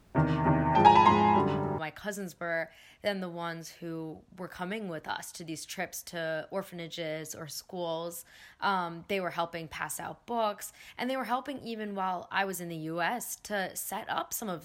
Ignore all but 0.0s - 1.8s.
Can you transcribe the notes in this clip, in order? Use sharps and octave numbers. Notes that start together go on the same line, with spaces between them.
E2 C3 D#3
E2 C3 D#3
G#2 F3 G#3 G5 A5
G#5 A#5
A5 B5
G#2 F3 G#3 A#5 C6
F#2 D3 G3